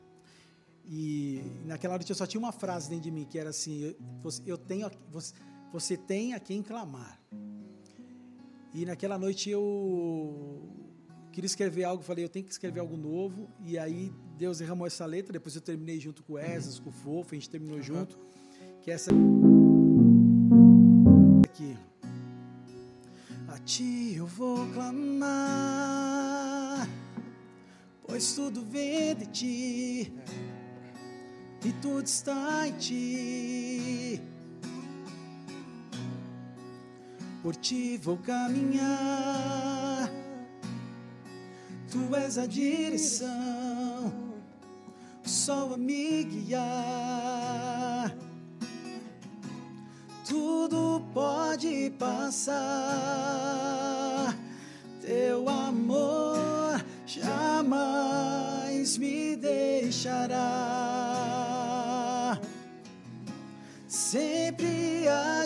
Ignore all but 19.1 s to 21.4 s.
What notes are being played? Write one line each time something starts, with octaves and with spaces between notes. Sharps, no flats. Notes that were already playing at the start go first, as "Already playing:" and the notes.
Already playing: D#3 G#3 C4 E4 G4
D#3 G#3 C4 E4 G4
A#2 F#3 A#3
A#2 F#3 A#3
F#2 D#3 G3 C4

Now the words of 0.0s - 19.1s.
E naquela noite eu só tinha uma frase dentro de mim que era assim: você, eu tenho, você, você tem a quem clamar. E naquela noite eu queria escrever algo, falei, eu tenho que escrever algo novo. E aí Deus derramou essa letra, depois eu terminei junto com o Esas, com o Fofo, a gente terminou junto, que é essa